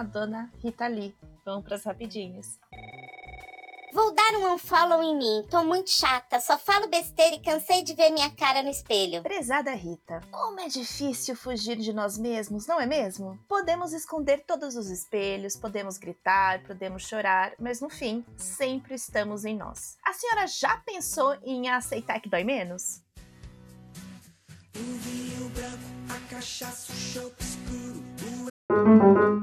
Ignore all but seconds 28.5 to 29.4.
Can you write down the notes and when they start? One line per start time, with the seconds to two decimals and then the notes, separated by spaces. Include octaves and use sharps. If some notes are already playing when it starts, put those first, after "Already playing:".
28.70 G#3
28.85 A3
29.00 G3
29.15 G#3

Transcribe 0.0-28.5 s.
dona Rita Lee. Vamos pras rapidinhas. Vou dar um unfollow em mim. Tô muito chata, só falo besteira e cansei de ver minha cara no espelho. Prezada Rita, como é difícil fugir de nós mesmos, não é mesmo? Podemos esconder todos os espelhos, podemos gritar, podemos chorar, mas no fim, sempre estamos em nós. A senhora já pensou em aceitar que dói menos? O vinho branco, a cachaça, o chope escuro, o